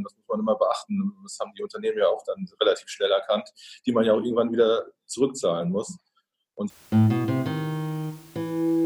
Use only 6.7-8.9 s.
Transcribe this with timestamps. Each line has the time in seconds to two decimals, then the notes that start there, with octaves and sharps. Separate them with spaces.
6.92 A2
7.10 B2
7.28 C3
7.46 D#3
8.36 E3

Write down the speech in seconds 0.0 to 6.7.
das muss man immer beachten. Das haben die Unternehmen ja auch dann relativ schnell erkannt, die man ja auch irgendwann wieder zurückzahlen muss. Und